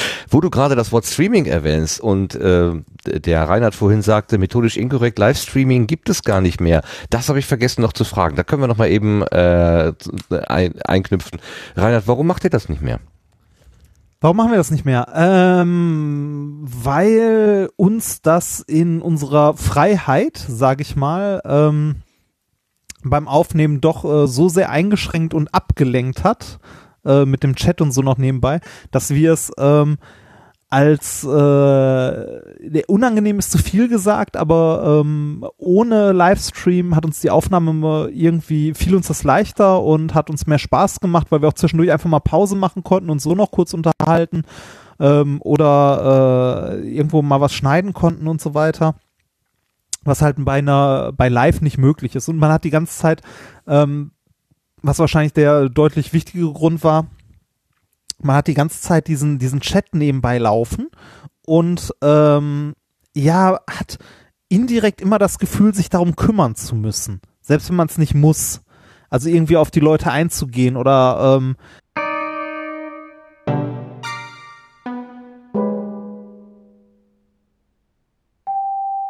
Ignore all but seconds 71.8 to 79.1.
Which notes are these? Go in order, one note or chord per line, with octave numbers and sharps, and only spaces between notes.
D#4 D5
B2 D3 G3 D4
A#5 D6 F6 A#6 C7 D7
B3
G#3 G4 B4 C#5
G5